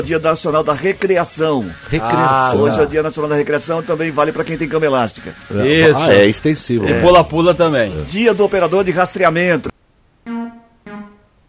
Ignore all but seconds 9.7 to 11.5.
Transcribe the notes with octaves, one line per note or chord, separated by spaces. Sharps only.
A#3
G#3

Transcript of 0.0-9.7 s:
Dia Nacional da Recreação. Recreação. Ah, Hoje é o Dia Nacional da Recreação também vale para quem tem cama elástica. Isso. Ah, é extensivo. E né? pula-pula também. Dia do operador de rastreamento.